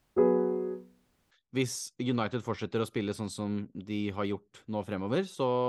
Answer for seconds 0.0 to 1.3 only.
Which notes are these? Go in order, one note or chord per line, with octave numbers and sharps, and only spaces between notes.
F#3 B3 G#4 B4